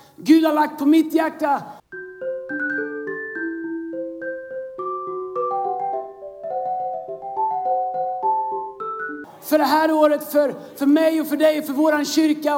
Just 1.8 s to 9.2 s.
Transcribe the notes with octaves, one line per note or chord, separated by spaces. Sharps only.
F#4 G6
C5
D4 G6
F#6
G6
A4
G4 A6
E4 G6
E4
C5
C5 G6
C5
F#4 D6
F#4
B4 D6
G5
G4 F#5
G5
G4 E5
D5
E5
C5 F#5
F#5
C5 F#5
E5
G4 E5
G5
G4 A5
F#5
C5 F#5
C5 F#5
G4 A5
G4
A4 E6
F#6
D4